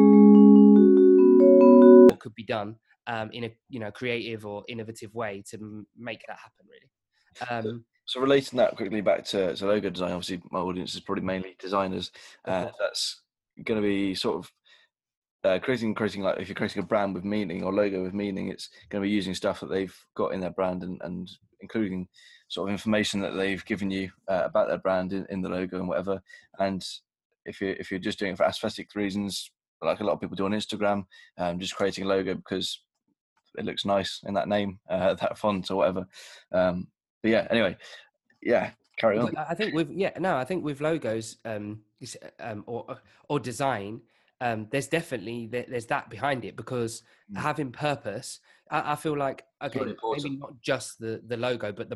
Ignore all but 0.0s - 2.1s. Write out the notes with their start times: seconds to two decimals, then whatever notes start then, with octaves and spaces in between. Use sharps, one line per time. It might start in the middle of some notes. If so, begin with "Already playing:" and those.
Already playing: G#3 C#4 G#4
0.13 G#3
0.35 C#4
0.56 C#4
0.76 F#4
0.97 F#4
1.18 B3
1.40 C#5
1.61 B3
1.82 F#4